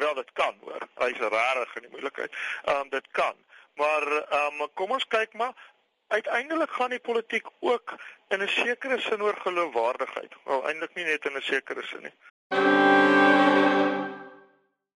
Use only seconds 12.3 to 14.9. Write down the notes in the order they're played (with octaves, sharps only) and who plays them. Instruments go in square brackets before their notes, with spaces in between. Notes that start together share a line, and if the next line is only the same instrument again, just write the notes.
[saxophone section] D3 G3 C4 C#4 G4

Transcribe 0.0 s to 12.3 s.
Wel, dit kan hoor. Hy's rarig in die moeilikheid. Ehm um, dit kan. Maar ehm um, kom ons kyk maar uiteindelik gaan die politiek ook in 'n sekere sin oor geloofwaardigheid. Wel eintlik nie net in 'n sekere sin nie.